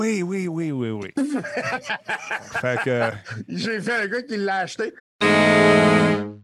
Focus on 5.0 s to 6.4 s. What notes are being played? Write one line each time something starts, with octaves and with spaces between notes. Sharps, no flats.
E2 G#2 G#3 A3 D#5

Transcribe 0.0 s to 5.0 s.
Oui, oui, oui, oui, oui. fait que. J'ai vu un gars qui l'a acheté.